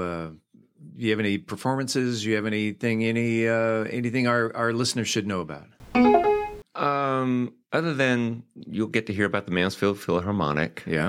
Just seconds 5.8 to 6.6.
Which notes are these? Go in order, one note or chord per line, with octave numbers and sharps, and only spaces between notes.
B3
G#4
F4
G#4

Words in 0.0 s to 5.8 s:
Uh, do you have any performances? Do you have anything any uh, anything our, our listeners should know about?